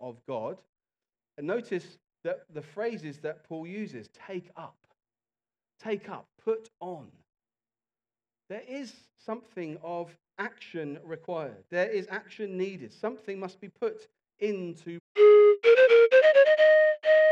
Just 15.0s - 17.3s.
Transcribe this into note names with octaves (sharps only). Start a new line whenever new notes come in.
G#4
A#4
C5
A#4
C5
D#5
C#5
D#5
D#5
D#5